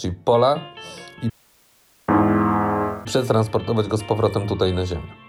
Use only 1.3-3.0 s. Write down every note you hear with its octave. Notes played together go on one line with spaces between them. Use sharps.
E2 G#2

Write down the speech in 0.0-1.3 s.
chip pola i